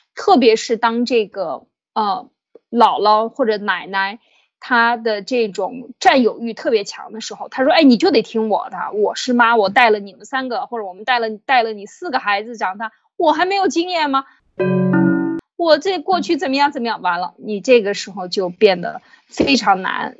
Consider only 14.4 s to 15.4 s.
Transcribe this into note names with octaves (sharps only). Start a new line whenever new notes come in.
C#3 F#3 F#4 D5
C#4 E4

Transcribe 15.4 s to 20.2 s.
我这过去怎么样怎么样？完了，你这个时候就变得非常难。